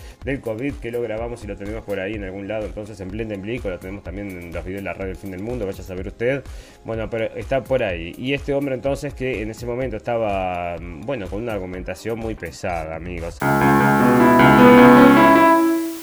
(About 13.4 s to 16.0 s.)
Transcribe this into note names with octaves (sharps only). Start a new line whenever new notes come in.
C#2
C#2
C#2
B2
E4
C#2
B3
C#2
C#4
E4
E4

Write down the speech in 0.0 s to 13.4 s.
del COVID, que lo grabamos y lo tenemos por ahí en algún lado. Entonces en Blendenblick, lo tenemos también en los videos de la radio El Fin del Mundo, vaya a saber usted. Bueno, pero está por ahí. Y este hombre entonces que en ese momento estaba, bueno, con una argumentación muy pesada, amigos.